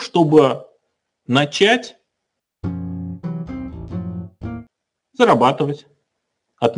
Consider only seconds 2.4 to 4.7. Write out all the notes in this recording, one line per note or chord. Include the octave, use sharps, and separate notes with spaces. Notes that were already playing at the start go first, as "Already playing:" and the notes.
F#2 B2 F3 C#4
C3 E3 F#3
D#1 B1 A2 C4
D#1 A1
F#2 A2 F3 F#3
D#1 A2 A#3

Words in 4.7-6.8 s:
зарабатывать от